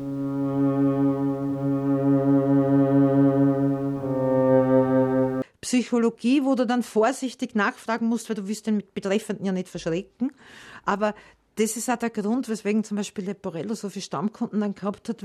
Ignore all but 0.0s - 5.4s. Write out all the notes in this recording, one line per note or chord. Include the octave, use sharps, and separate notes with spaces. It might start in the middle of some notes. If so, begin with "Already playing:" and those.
Already playing: C#3
C#3
C3